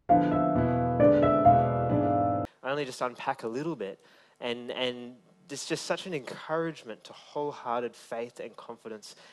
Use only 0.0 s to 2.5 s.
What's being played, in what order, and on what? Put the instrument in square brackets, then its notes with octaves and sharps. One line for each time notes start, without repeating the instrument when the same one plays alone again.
[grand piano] D3 F3 B3 E4 [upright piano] F5
[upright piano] E5
[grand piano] E2 B2 B3 E4
[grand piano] D3 G#3 B3 [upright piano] D5
[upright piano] E5
[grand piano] E2 B2 G#3 B3 [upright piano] F5
[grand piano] G#2 E3 B3 D4 G#4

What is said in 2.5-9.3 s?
only just unpack a little bit. And, and it's just such an encouragement to wholehearted faith and confidence